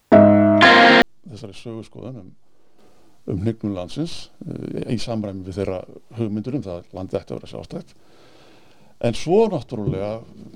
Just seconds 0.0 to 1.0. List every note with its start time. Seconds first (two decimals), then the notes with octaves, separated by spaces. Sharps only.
0.12 G#2 E5
0.62 A#3 C4 F4 G#6